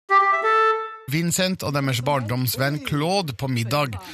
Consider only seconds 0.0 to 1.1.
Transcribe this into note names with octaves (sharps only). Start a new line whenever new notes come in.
G4
G4
E5
A4